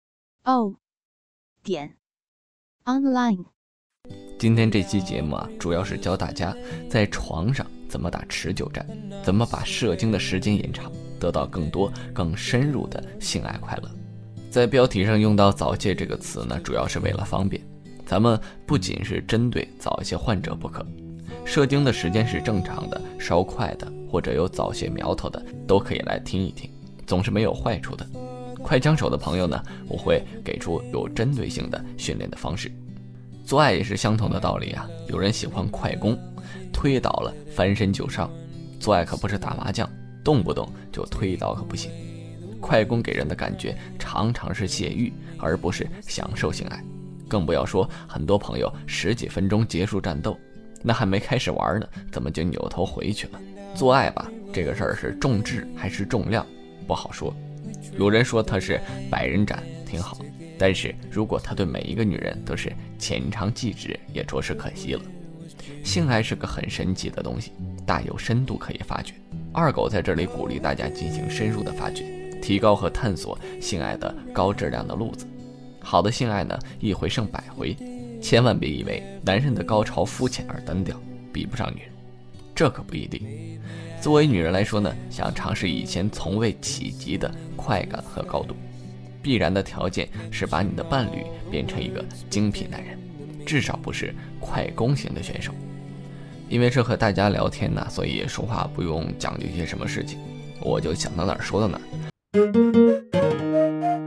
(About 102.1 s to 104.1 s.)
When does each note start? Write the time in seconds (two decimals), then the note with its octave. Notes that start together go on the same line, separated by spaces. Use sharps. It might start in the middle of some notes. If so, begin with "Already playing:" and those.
102.34 G#3 G#4
102.54 A#3
102.61 A#4
102.74 A#3
102.87 C#5
103.13 F3 C#5
103.22 D#3
103.30 C#3
103.39 D#3
103.53 D#5
103.82 F5